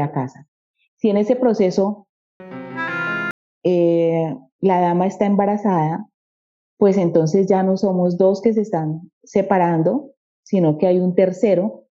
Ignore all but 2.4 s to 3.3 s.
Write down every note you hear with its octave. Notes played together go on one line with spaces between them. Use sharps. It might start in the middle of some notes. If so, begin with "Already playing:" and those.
Already playing: F#3
C3
C3
E4
E3 F4
G#3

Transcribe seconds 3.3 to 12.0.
eh, la dama está embarazada, pues entonces ya no somos dos que se están separando, sino que hay un tercero